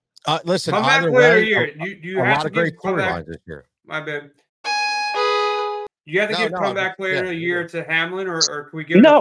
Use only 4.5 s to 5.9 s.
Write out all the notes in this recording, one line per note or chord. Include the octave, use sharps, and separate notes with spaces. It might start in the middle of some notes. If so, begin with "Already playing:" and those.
G#5
G#4 B4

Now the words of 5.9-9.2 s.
You have to No, give no, comeback player of yeah, the yeah. year to Hamlin, or, or can we give No.